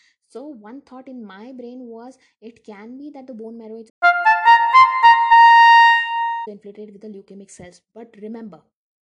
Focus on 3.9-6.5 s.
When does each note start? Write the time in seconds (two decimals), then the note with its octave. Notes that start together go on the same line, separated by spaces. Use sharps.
4.04 F5
4.26 A5
4.46 A#5
4.74 C6
5.03 A#5
5.32 A#5